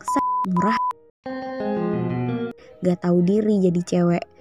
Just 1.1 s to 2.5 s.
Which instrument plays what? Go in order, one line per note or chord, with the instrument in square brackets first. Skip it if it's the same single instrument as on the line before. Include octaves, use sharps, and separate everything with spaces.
[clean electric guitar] C4
C4
G#3
F3
B2
B2
A#3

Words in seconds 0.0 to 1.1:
murah